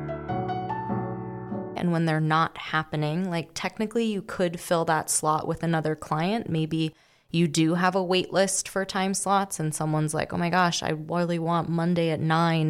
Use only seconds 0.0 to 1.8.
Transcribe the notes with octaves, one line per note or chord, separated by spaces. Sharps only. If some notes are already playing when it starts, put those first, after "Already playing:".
Already playing: D2 D3 A3 E4
E5
B1 A2 F#3 F#5
F#5
A5
B1 A2 F#3
A2 F#3 D4